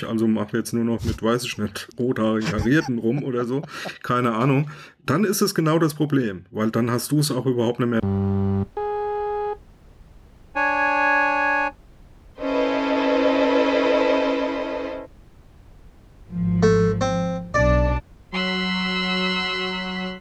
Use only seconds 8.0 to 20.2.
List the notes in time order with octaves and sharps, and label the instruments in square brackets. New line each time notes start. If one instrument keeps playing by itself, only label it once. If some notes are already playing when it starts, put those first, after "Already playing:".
[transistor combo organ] G2
G#4
[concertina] D4 C#5 G#5
[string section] C#4 E4 A4 B4 C5 D#5
G#1 F3
[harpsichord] A3
C4
[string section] B1 D4 [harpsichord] D5
[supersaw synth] F#3 B6 [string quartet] C6 E6 F#6